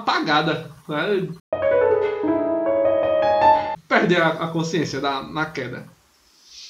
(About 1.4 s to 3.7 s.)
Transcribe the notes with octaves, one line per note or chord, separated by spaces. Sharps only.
D#5
C#5
B4
A4
G#4
D#4
E4
C#5
D#5
D#5
G#5
A5